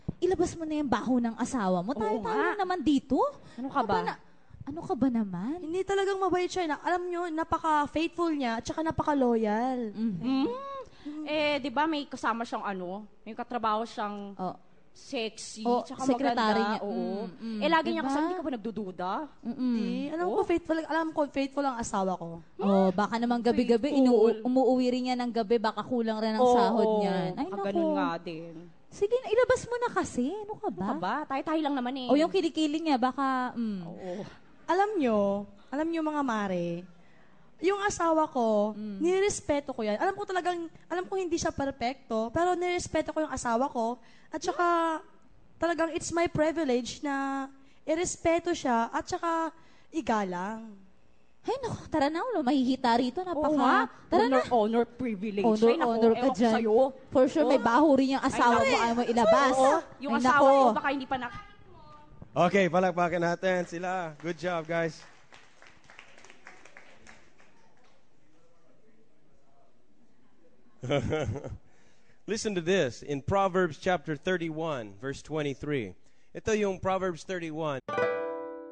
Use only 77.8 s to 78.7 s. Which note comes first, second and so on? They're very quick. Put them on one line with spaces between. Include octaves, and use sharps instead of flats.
D4 G5 B4 E4